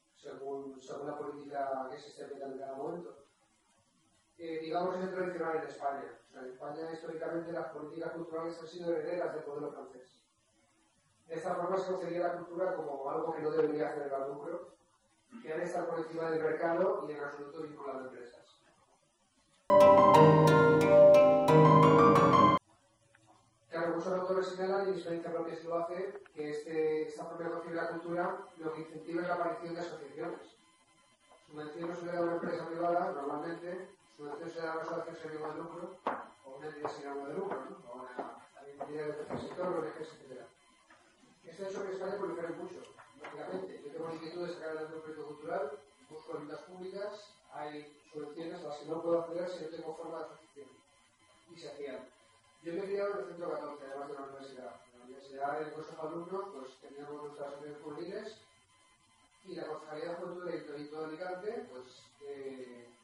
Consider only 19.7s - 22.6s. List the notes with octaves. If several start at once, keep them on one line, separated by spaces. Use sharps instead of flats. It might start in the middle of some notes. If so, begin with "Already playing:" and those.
Already playing: G3 B5 C6
C4 B5
C6
D#3 A#5
F4
G3
C4
D#3 B5
C6
F4 C#6
D6
F3 C#6
C6